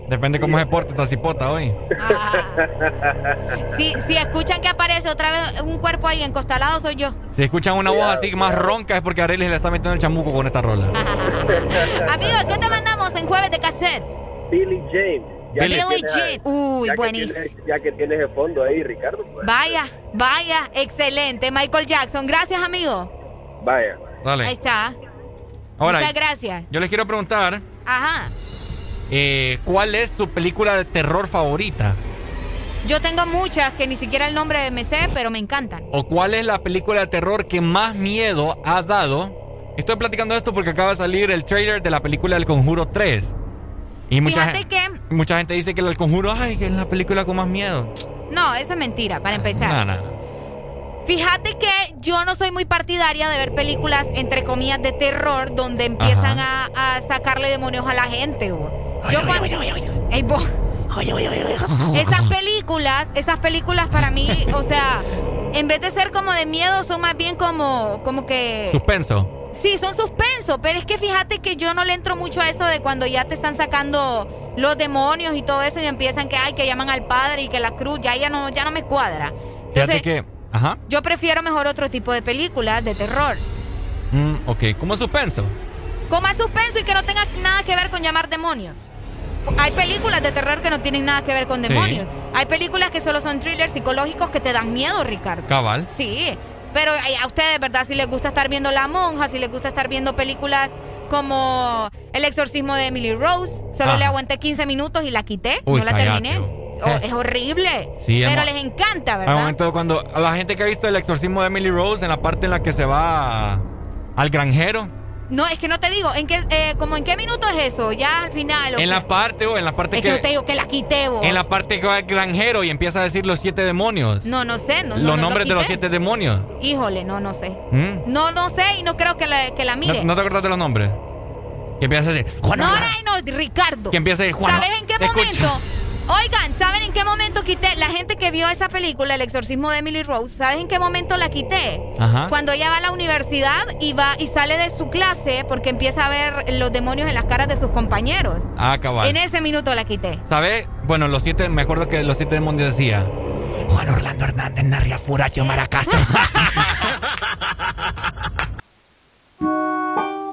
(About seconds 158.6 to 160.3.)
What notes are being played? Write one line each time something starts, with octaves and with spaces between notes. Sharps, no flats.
D#4 F#4
G4